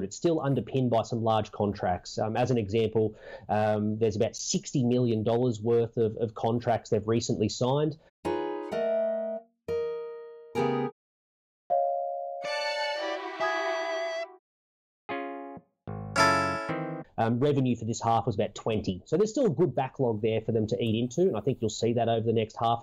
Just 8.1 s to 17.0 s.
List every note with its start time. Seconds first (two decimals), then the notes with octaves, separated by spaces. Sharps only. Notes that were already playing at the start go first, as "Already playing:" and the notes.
8.25 D#4 F4 G#4 B4 C#5
8.72 A3 A#4 D#5 E5 F#5
9.68 A#4 D#5
10.55 C#3 A3 B3 G4 G#4 A#4
11.70 C#5 D#5 F5
12.45 D5 A5 F#6 C#7
12.99 E4 F#4 G4
13.41 E5 G#5 D#6 G#6
15.09 C#4 F4 G#4
15.87 G#1
16.16 F#2 C#3 C#4 E4 F4 A4
16.69 D#3 E3 C4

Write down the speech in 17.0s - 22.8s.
Um, revenue for this half was about twenty, so there's still a good backlog there for them to eat into, and I think you'll see that over the next half